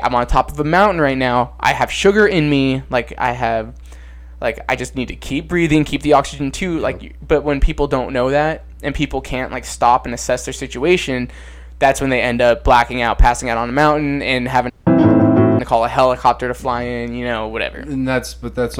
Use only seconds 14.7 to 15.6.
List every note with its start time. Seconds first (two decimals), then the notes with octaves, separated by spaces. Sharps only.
14.87 E3 C4
14.98 D#4
15.03 A2
15.09 C4
15.19 A2 C4
15.36 A2 F#4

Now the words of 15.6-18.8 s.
to call a helicopter to fly in you know whatever. And that's but that's